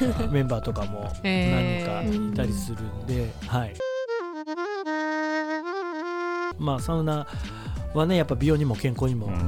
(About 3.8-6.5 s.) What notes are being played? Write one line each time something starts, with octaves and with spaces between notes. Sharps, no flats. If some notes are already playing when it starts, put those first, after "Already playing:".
Already playing: C5
A#4
F4
D#4
D#4
F4
G#4
G4
D#4
F4
G4
F4
D#4
F4